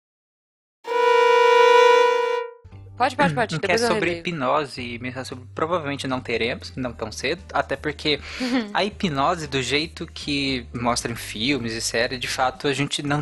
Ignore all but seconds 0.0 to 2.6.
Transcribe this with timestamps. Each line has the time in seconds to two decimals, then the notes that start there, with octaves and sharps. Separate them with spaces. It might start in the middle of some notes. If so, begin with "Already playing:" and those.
0.91 A#4 B4